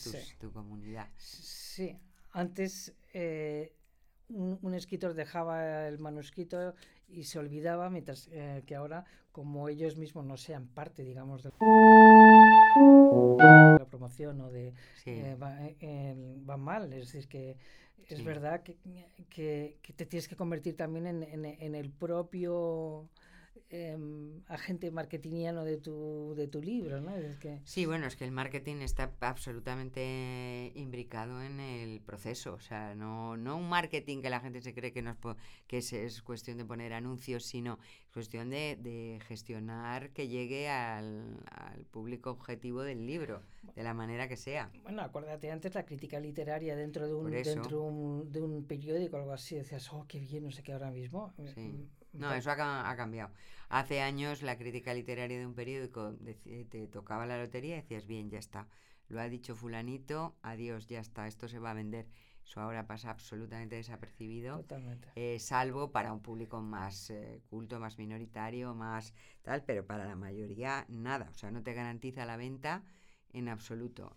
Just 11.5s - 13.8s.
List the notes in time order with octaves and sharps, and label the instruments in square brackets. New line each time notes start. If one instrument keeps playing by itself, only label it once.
[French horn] A3 [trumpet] A5
[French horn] C#4
B2
[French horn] D#3 [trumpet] F#5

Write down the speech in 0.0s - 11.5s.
Tus- Sí. tu comunidad. Sí, antes eh, un, un escritor dejaba el manuscrito y se olvidaba, mientras eh, que ahora, como ellos mismos no sean parte, digamos, de